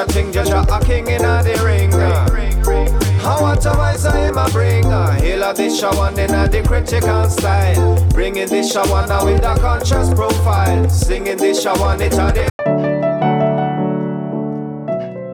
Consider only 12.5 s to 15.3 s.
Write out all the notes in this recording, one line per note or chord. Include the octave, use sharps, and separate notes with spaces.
D5
D2 D3 F#3 A3 E5
D5
E5
D2 D3 F#3 A3 F#5
E5
F#5
D2 D3 F#3 A3
D2 D3 F#3 A3
B2 F#3 B3 E5
C5